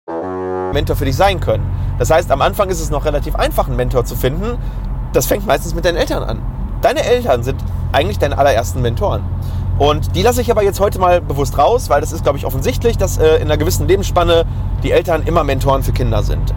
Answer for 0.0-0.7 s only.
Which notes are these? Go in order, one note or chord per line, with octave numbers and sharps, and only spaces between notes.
E2
F#2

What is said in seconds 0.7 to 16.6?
Mentor für dich sein können. Das heißt, am Anfang ist es noch relativ einfach, einen Mentor zu finden. Das fängt meistens mit deinen Eltern an. Deine Eltern sind eigentlich deine allerersten Mentoren. Und die lasse ich aber jetzt heute mal bewusst raus, weil das ist, glaube ich, offensichtlich, dass äh, in einer gewissen Lebensspanne die Eltern immer Mentoren für Kinder sind.